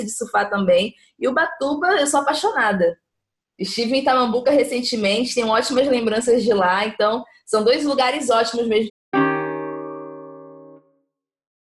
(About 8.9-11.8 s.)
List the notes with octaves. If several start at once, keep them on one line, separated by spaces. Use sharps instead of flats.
D#3 C#4 G4